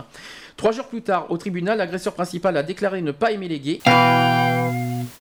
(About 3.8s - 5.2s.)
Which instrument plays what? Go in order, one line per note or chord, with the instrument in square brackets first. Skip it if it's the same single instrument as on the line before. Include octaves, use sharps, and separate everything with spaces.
[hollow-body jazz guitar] B2 [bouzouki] E3 B4 [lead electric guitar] F5 [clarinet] G5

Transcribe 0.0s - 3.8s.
hein. Trois jours plus tard, au tribunal, l'agresseur principal a déclaré ne pas aimer les gays